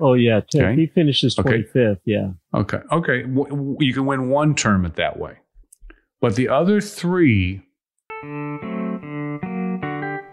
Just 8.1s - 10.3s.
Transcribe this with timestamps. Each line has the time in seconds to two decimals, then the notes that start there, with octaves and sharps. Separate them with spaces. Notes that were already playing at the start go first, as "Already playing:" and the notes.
Already playing: A4
8.23 D3
8.62 F#3 A3 C4
9.03 D3
9.43 F#3 A#3
9.83 D3 F#4
10.02 G4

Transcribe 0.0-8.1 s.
oh yeah, Okay. he finishes Okay. 25th. Yeah, Okay. Okay. W- you can win one tournament that way. But the other three,